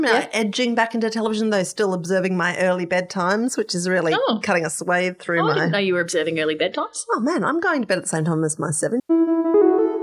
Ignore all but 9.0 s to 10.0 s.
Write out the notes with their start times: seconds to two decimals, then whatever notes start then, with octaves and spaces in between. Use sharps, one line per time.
9.09 E4
9.27 E4
9.44 E4
9.54 G#4
9.62 F#4
9.78 A4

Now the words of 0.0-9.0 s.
uh, Yeah. edging back into television, though still observing my early bedtimes, which is really Oh. cutting a swathe through Oh, I didn't know you were observing early bedtimes. Oh man, I'm going to bed at the same time as my seven